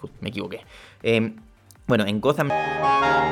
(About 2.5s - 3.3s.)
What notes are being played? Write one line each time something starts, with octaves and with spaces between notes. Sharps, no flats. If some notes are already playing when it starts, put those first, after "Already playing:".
Already playing: D#2 D#5 G#5
C#3
C#3 G#5 C#6
D#2 F5 A#5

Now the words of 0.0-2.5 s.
Hood. Me equivoqué. Em, bueno, en Gotham